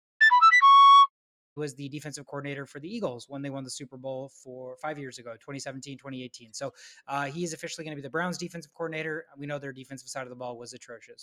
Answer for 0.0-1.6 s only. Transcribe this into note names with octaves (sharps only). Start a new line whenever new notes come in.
A6
B5
E6
B6
C#6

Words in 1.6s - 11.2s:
was the defensive coordinator for the Eagles when they won the Super Bowl for five years ago, 2017, 2018. So uh, he is officially going to be the Browns defensive coordinator. We know their defensive side of the ball was atrocious.